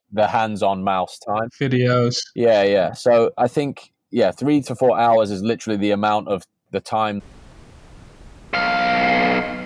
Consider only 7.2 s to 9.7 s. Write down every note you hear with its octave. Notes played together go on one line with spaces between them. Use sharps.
B1 F5